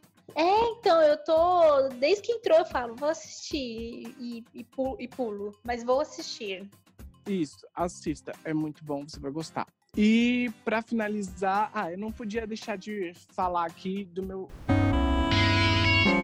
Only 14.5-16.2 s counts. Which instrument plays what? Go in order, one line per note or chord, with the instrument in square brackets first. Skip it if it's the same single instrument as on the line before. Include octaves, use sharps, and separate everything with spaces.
[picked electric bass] D#1 B3 C#4 [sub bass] G2 [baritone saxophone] D#4
[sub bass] C2 [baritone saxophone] E4
[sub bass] G2 [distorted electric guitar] G#3
[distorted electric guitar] C#5
[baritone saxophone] F3 [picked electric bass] G3 A3 C#4